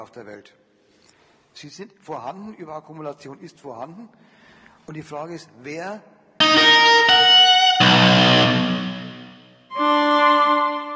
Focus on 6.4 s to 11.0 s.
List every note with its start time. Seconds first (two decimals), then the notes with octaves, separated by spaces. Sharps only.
6.41 D#4
6.58 A#4
7.09 F#5
7.81 B1
9.74 D4 C6